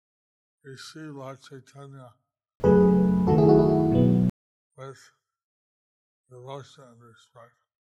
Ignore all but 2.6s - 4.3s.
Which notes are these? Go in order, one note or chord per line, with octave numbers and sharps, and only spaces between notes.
F#2 C#3 F#3 A3 G#4 B4
F#2 D#3 A3 F#4 A4
E4 G#4
F#4
E4
B2 F#3 B3